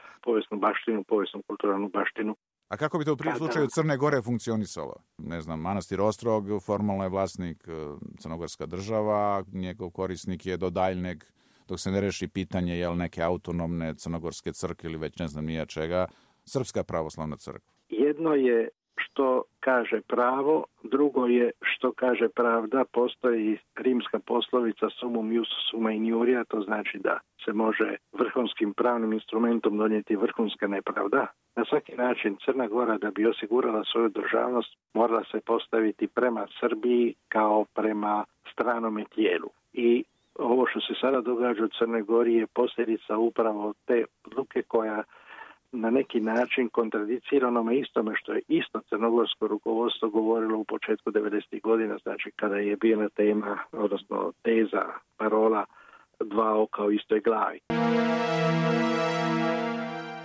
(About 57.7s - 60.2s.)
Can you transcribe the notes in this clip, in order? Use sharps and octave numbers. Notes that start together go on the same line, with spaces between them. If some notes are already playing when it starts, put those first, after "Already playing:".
Already playing: E3 A#3
E5
E5
F5
G5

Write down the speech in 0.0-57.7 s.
povijesnu baštinu, povijesnu kulturalnu baštinu. A kako bi to u prije slučaju Crne Gore funkcionisalo? Ne znam, Manastir Ostrog formalno je vlasnik e, Crnogorska država, njegov korisnik je do daljneg dok se ne reši pitanje jel neke autonomne crnogorske crkve ili već ne znam nija čega, Srpska pravoslavna crkva. Jedno je što kaže pravo, drugo je što kaže pravda, postoji rimska poslovica sumum jus suma injurija, to znači da se može vrhunskim pravnim instrumentom donijeti vrhunska nepravda. Na svaki način Crna Gora da bi osigurala svoju državnost morala se postaviti prema Srbiji kao prema stranome tijelu. I ovo što se sada događa u Crnoj Gori je posljedica upravo te odluke koja na neki način kontradicira onome istome što je isto crnogorsko rukovodstvo govorilo u početku 90. godina, znači kada je bila tema, odnosno teza, parola dva oka u istoj glavi.